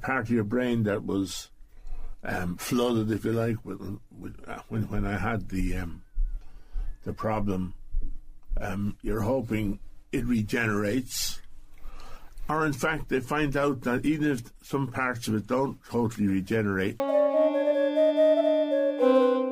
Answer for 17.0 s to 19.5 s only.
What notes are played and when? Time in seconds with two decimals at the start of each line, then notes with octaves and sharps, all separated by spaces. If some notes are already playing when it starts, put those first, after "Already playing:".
Already playing: C#4
17.09 D#5
17.12 D5
17.33 D4 D#5
17.54 C#5
17.65 D5
17.74 C#5
17.95 D#5
18.16 D#5
18.36 E5
18.43 D#5
18.71 C#5
18.99 C4 B4
19.15 C5
19.19 B4